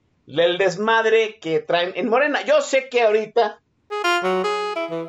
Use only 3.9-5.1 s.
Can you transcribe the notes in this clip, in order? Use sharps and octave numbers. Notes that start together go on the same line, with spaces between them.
G#4
F4
F#3
G#4
E4
E3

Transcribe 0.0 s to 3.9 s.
del desmadre que traen en Morena. Yo sé que ahorita